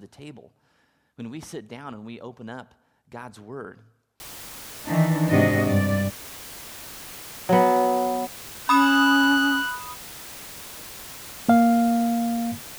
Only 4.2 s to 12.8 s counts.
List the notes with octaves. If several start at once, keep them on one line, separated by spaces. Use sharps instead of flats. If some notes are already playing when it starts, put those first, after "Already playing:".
D#3 E3 D4 D#4
G#2 C3 D4 F#4 D#5
G2 D5
F#3 B3
C#4 B5 D#6 F#6 E7
A#3 F5